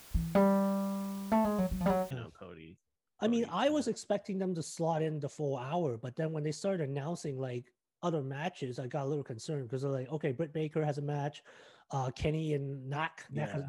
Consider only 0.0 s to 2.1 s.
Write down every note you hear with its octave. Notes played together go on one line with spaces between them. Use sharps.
E3
G3
A3
G#3
F#3
F#3
F3
G3
F#3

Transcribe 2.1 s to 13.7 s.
you know cody I mean, I was expecting them to slot in the full hour, but then when they started announcing like other matches, I got a little concerned because they're like, okay, Britt Baker has a match. Uh, Kenny and Nak, Nak- Yeah.